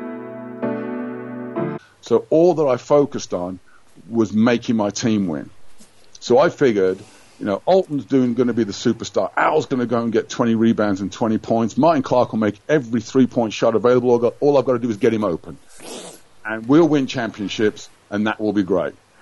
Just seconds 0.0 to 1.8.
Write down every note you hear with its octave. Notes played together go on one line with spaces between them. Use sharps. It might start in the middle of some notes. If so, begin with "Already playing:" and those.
Already playing: B2 A3 E4
B2 A3 D4
D3 F3 A3 E4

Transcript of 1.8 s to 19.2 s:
so all that I focused on was making my team win. So I figured, you know, Alton's doing going to be the superstar. Al's going to go and get 20 rebounds and 20 points. Martin Clark will make every three-point shot available. All, got, all I've got to do is get him open, and we'll win championships, and that will be great.